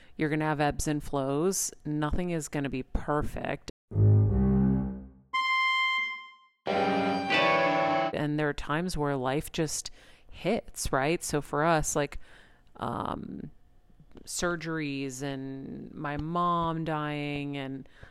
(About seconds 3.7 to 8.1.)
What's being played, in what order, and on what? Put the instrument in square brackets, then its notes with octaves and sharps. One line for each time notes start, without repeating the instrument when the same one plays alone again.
[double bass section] G#1
C2
[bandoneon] C6
[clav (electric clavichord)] C#2 [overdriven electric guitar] F#2 G3 [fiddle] G5
[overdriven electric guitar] D#3 E4 [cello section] D4 C#5 [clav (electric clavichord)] G4 B4 A5